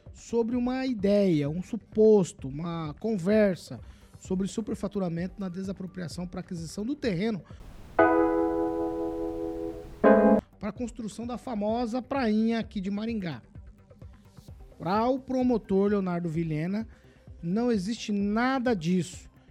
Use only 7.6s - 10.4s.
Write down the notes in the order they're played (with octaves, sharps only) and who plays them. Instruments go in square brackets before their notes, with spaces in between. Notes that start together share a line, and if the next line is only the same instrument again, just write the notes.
[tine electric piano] E4 G#4 B4 E5 F#5
G#3 A3 C#4 B4 C5 G#5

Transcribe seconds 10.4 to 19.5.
para a construção da famosa prainha aqui de Maringá. Para o promotor Leonardo Vilhena, não existe nada disso.